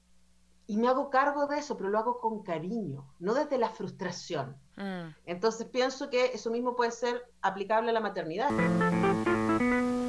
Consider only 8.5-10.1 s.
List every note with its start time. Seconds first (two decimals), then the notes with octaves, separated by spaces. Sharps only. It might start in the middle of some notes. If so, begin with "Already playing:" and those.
Already playing: A2
8.58 F3 B4
8.81 A4
8.92 A2
9.03 G4
9.26 A2 F4
9.49 E4
9.60 B3
9.72 B4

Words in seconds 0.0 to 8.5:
y me hago cargo de eso, pero lo hago con cariño, no desde la frustración. Mm. Entonces pienso que eso mismo puede ser aplicable a la maternidad.